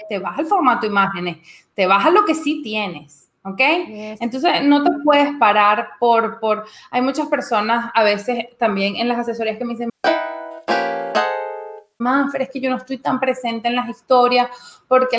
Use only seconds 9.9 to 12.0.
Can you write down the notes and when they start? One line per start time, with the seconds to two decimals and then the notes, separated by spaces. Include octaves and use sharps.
10.04 D#4 E4 B4 F#5 G5
10.68 F3 A#3 C#4 G4 B4
11.15 G#4 A4 C5 D#5 F#5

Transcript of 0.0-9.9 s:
te vas al formato imágenes, te vas a lo que sí tienes. ¿ok? Entonces, no te puedes parar por, por, hay muchas personas a veces también en las asesorías que me dicen,